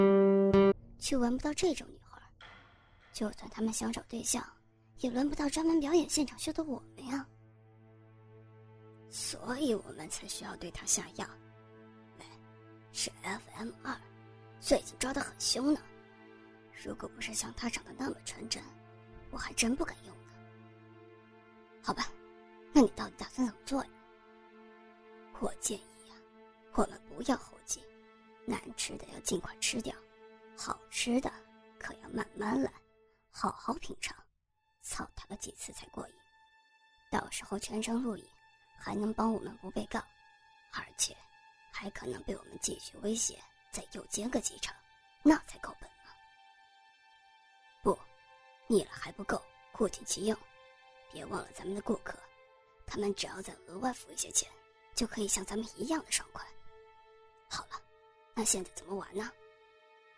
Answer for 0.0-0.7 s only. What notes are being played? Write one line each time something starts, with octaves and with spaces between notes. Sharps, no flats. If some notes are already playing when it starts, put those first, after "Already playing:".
Already playing: G3
G3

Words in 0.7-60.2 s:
却玩不到这种女孩。就算他们想找对象，也轮不到专门表演现场秀的我们呀。所以我们才需要对她下药。喂，是 FM 二，最近抓的很凶呢。如果不是像她长得那么纯真，我还真不敢用呢。好吧。那你到底打算怎么做呀？我建议呀，我们不要猴急，难吃的要尽快吃掉，好吃的可要慢慢来，好好品尝，操他个几次才过瘾。到时候全程录影，还能帮我们不被告，而且还可能被我们继续威胁，再又奸个几场，那才够本呢。不，腻了还不够，物尽其用。别忘了咱们的顾客，他们只要再额外付一些钱，就可以像咱们一样的爽快。好了，那现在怎么玩呢？